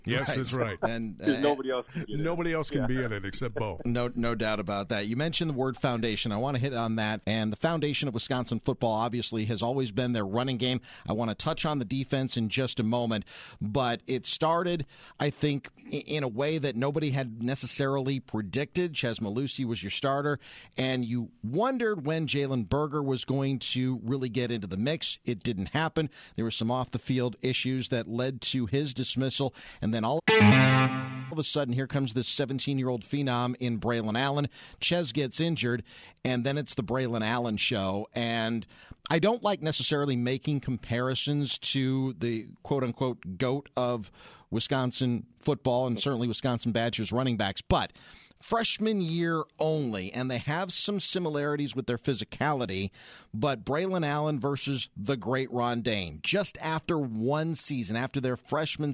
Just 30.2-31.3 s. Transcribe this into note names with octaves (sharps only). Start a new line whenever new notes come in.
A3
G#2
C3